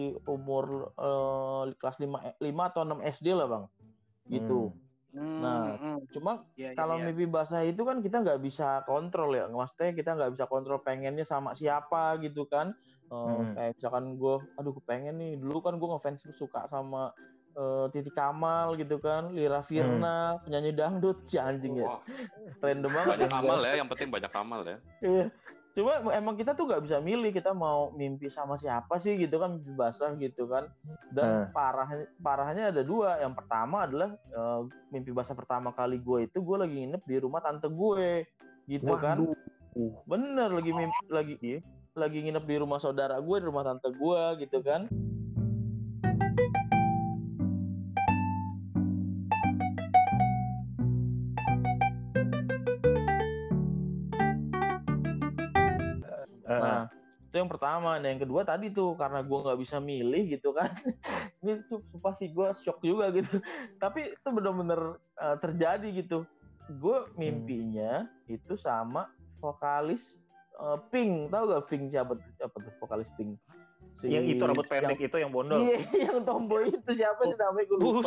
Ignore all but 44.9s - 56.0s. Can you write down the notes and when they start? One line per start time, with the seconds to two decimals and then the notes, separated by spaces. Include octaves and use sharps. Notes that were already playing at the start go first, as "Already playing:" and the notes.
Already playing: B1 A2 E3 G3
45.36 B1 A2 E3 G3
46.04 B1 A2 E3 G3 F#4
46.21 G4
46.38 B4
46.55 G5
46.72 B1 A2 E3 G3 G5
47.40 G2 F#3 B3 D4
47.97 G5
48.08 G2 F#3 B3 D4 A5
48.75 G2 F#3 B3 D4
49.31 A5
49.43 G2 F#3 B3 D4 G5
49.60 F#5
49.78 E5
49.94 F#5
50.07 G5
50.12 B1 B2 G3 B3
50.20 F#5
50.79 B1 B2 G3 B3
51.37 A5
51.47 B1 B2 G3 B3 G5
51.65 F#5
51.81 G5
52.15 B1 B2 G3 B3 C5
52.33 D5
52.49 C5
52.67 B4
52.84 D2 D3 F#3 A3 B4
52.95 A4
53.08 G4
53.20 A4
53.51 D2 D3 F#3 A3
54.13 A4
54.19 D2 D3 F#3 A3 G4
54.53 F#4
54.61 G4
54.69 F#4
54.88 D2 D3 F#3 A3 D4
55.05 E4
55.22 D4
55.38 E4
55.55 F#1 E2 C3 G3 G4
55.67 F#4
55.79 E4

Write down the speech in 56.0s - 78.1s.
Eh, Nah itu yang pertama. Nah yang kedua tadi tuh karena gue nggak bisa milih gitu kan. Ini sumpah sih gue shock juga gitu. Tapi itu bener-bener eh, terjadi gitu. Gue mimpinya itu sama vokalis eh, Pink, tahu gak Pink siapa tuh? Siapa tuh vokalis Pink? Si- Yang itu rambut pendek yang- itu yang bondol. Iya, yang tomboy itu siapa sih namanya gue lupa.